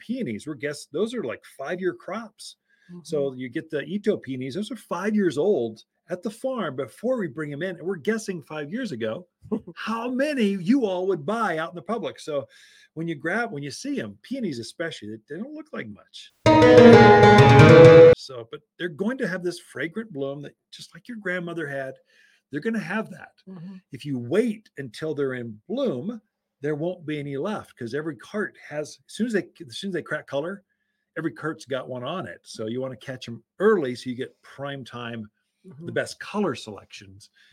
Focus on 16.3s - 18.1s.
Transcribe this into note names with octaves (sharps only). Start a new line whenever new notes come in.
D#4
B3
A#3
G#3
G#3
C#3
C#3
D#3
E3
E3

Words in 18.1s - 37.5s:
So, but they're going to have this fragrant bloom that just like your grandmother had, they're going to have that. Mhm. If you wait until they're in bloom, there won't be any left because every cart has, as soon as they, as soon as they crack color, every cart's got one on it. So you want to catch them early so you get prime time, the Mhm. best color selections,